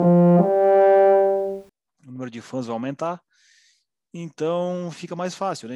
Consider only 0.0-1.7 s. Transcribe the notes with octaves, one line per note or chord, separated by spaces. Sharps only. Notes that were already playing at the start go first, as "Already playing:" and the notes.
Already playing: F3
G3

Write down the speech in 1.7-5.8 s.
o número de fãs vai aumentar. Então fica mais fácil, né?